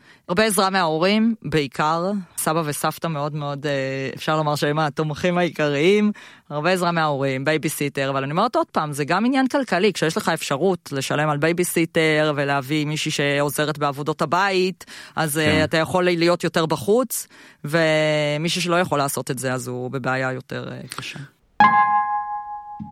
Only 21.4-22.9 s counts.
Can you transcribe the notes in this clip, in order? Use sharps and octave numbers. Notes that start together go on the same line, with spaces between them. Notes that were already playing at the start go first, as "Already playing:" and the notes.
G#5 C6